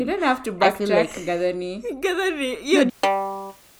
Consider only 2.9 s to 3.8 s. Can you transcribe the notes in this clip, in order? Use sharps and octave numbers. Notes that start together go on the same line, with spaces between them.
G3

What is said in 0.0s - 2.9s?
You don't have to I feel backtrack, like- Gathering. Kadari, you're No, digging.